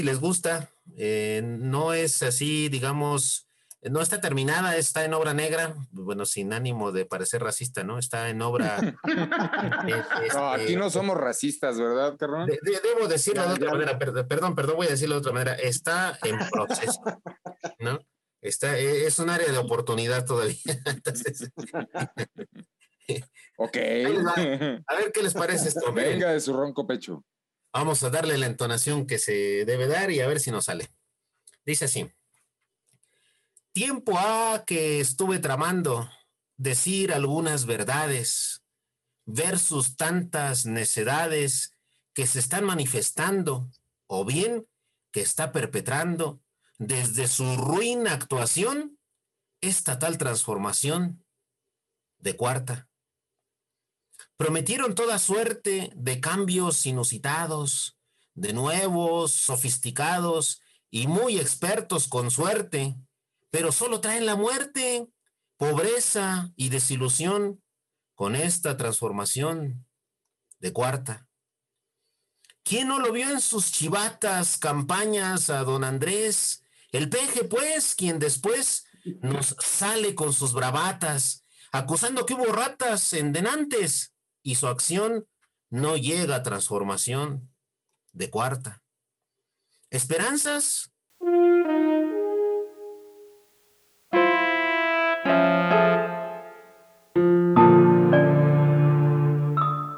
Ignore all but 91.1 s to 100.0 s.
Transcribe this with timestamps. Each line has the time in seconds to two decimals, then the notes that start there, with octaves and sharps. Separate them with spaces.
91.22 F4
91.64 D#4
92.11 G#4
94.13 E4 F4 C5
95.25 F3 C#4 E5
95.70 G#4 A4 E5
97.16 F3
97.56 A#2 D3 F3 A5 D#6
98.12 C#4 D5 G#5
99.57 D#6 E6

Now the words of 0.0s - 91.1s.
les gusta. Eh, no es así, digamos, no está terminada, está en obra negra, bueno, sin ánimo de parecer racista, ¿no? Está en obra. no, aquí no somos racistas, ¿verdad, carnal? debo decirlo de otra manera, perdón, perdón, voy a decirlo de otra manera. Está en proceso, ¿no? Está, e, es un área de oportunidad todavía. Entonces, ok. A ver qué les parece esto. Venga de su ronco pecho. Vamos a darle la entonación que se debe dar y a ver si nos sale. Dice así. Tiempo ha que estuve tramando decir algunas verdades versus tantas necedades que se están manifestando o bien que está perpetrando desde su ruin actuación esta tal transformación de cuarta. Prometieron toda suerte de cambios inusitados, de nuevos, sofisticados y muy expertos con suerte, pero solo traen la muerte, pobreza y desilusión con esta transformación de cuarta. ¿Quién no lo vio en sus chivatas campañas a don Andrés? El peje, pues, quien después nos sale con sus bravatas, acusando que hubo ratas en denantes y su acción no llega a transformación de cuarta. Esperanzas